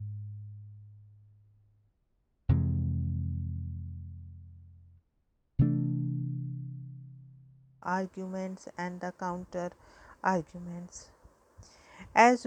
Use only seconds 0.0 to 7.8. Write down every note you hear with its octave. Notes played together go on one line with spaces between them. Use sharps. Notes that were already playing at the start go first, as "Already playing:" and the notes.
Already playing: G#2
F2 C3 E3 G#3
C3 E3 A3 D4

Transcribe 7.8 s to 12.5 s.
arguments and the counter arguments. As